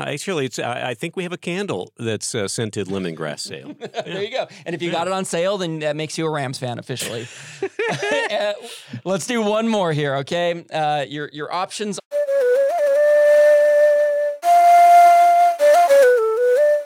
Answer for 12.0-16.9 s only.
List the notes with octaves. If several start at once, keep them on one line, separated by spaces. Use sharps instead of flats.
D5
C#5
B4
C#5
F5
D5
C#5
D5
F5
D5
F5
C#5
B4
A4
B4
D5